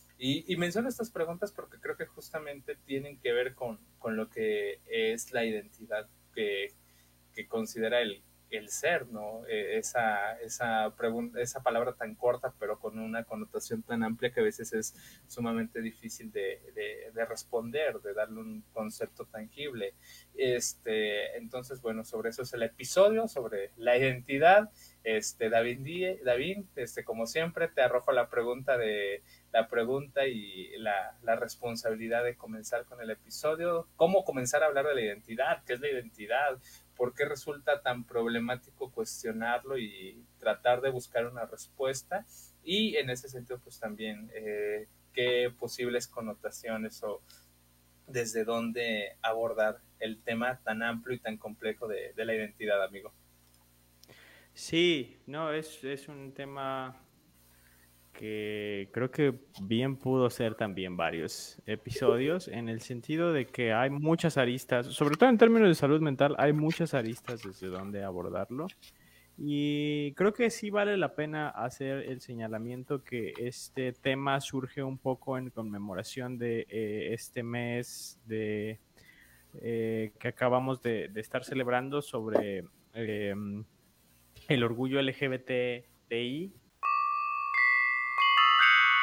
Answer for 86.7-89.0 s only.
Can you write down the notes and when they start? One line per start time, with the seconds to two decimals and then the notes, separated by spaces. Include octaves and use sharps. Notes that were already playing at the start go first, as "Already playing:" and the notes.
86.83 C#6 D6
87.54 B6 C7
88.18 C#6 C7 F#7
88.37 C#6 D#6 E6 A6 F7 F#7
88.59 F#6 G6 C7 C#7 F7